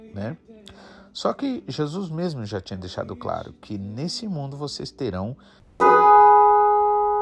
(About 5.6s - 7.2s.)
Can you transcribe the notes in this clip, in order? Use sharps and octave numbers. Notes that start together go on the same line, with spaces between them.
G#4 B4 D#6